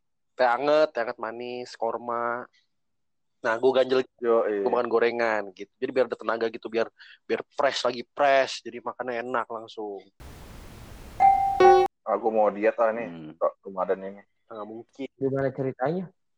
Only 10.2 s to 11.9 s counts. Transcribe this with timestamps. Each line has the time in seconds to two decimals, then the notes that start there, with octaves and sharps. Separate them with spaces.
11.20 F#5 G5
11.60 F#4 C5 G5